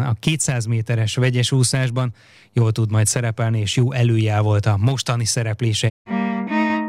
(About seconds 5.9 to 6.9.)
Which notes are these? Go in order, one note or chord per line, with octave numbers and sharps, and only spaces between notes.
G3 A#3
A3 D#4